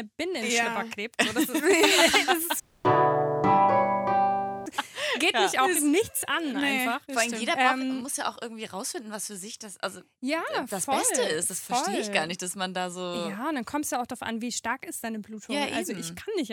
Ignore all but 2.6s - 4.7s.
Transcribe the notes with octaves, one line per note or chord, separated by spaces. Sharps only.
B2 D3 B3 E4
G2 G3 E4 E5
B4 C#5
G4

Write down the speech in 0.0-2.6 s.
Binde in den Ja. Schlipper klebt. So, das ist, das